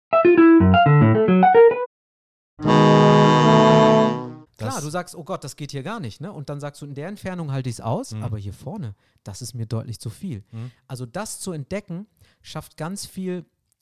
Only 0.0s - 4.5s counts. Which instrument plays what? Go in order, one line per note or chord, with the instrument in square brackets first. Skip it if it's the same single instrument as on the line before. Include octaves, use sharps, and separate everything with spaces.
[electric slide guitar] E5
F4
E4
F#2
F5
D3
A2
A3
F#3
F#5
A#4
B4
[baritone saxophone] B2 [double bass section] D#3 [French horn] G#3
[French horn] A3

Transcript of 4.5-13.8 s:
Klar, du sagst, oh Gott, das geht hier gar nicht, ne? Und dann sagst du, in der Entfernung halte ich es aus, Mhm. aber hier vorne, das ist mir deutlich zu viel. Also das zu entdecken, schafft ganz viel